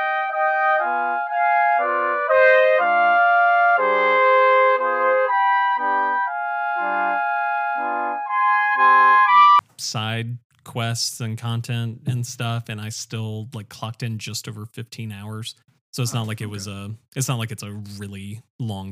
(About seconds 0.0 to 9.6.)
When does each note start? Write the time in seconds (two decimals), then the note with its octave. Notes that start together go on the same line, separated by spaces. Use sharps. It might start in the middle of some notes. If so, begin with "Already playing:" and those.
Already playing: D#5 G5
0.30 D#5 G5
0.79 B3 F4 F5 G#5
1.29 F5 G#5
1.79 C4 F4 B4 D5
2.29 C5 D#5
2.79 G#3 D4 F4 D5 F5
3.79 G3 D4 G4 G#4 C5
4.78 B3 F4 G#4 C5
5.28 G5 B5
5.78 B3 D4 G4 G5 B5
6.28 F5 G#5
6.78 G3 D4 F4
7.77 B3 D4 F4
8.27 G#5 C6
8.77 C4 G4 G#5 C6
9.26 B5 D6